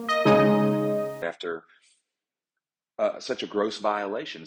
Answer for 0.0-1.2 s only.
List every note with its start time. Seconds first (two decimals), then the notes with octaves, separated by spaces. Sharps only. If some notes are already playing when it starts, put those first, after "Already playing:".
Already playing: A#3
0.09 D#5
0.25 C#3 G#3 D#4 D#5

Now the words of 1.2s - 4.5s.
after uh, such a gross violation,